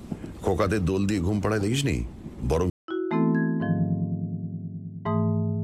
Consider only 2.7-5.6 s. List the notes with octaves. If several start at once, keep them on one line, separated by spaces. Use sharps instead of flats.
E4 F#4
E3 A3 B3 C4 E4 A4
G#6
G#2 D#3 F3
G#2 E3 A3 D#6